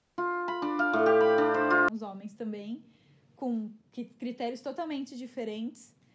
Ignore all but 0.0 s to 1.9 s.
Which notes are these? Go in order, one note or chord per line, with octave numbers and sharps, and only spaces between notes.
F4
B5
D4
F5
A2
G4
B5
D4
C5
F4